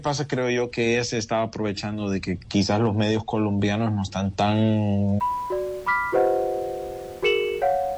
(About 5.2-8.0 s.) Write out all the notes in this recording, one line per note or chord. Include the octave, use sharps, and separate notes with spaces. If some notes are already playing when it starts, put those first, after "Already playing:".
B5
F#4 D5
B5 D6 F6 B6
F4 G4 B4 C5 D#5 F#5
F#4 G#4 A#4 C#7 E7 F#7
C#5 F5 F#5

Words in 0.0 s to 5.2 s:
pasa, creo yo, que ella se estaba aprovechando de que quizás los medios colombianos no están tan